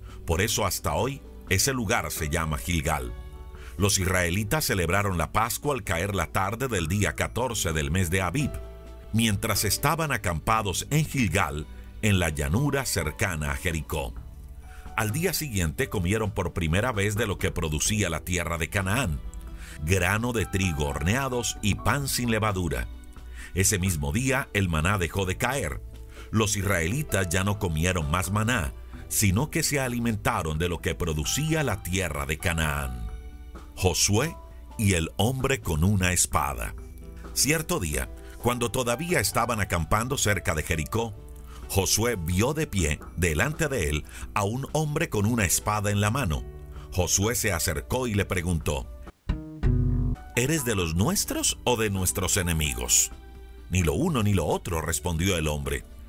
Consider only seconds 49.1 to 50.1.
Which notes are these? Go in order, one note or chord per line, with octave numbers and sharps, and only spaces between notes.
D#3
F#1 B2